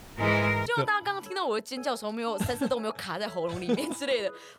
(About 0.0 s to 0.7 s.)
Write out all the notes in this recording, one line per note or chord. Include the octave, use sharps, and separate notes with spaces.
G#2 E3 G#3 A#4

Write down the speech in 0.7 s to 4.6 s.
希望大家刚刚听到我的尖叫的时候，没有三色豆没有卡在喉咙里面之类的。